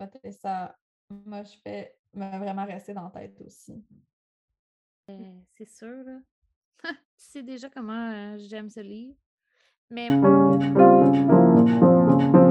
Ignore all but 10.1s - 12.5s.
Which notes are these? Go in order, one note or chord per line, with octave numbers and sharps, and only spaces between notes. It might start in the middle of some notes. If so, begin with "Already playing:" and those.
Already playing: C#3
G3 C#4
C#3
G3 C4 F4
C#3
F3 A#3 E4
A#2
F3 C4
C#3
F3 C4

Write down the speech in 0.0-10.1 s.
Otessa, moi, je fais m'a vraiment resté dans la tête aussi. Euh, c'est sûr, là. tu sais déjà comment euh, j'aime ce livre. Mais